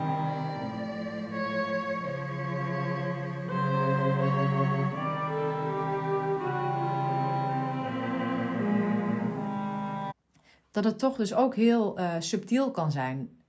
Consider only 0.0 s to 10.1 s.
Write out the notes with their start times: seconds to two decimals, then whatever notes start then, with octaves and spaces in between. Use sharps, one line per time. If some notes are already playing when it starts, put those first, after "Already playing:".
Already playing: C3 D#3 G3
0.22 D5
0.59 A2 F3
1.31 C#5
2.03 C#3 F3 C#5
3.48 C#3 F#3 C5
4.20 C#5
4.57 C#5
4.94 C3 D#3 G3 D5
5.29 A4
5.65 G4
6.37 C#3 E3 G3 F#4
6.74 F4
7.10 C4
7.47 C4
7.83 A#2 F3
8.55 G#3
9.28 C3 D#3 G3 G#3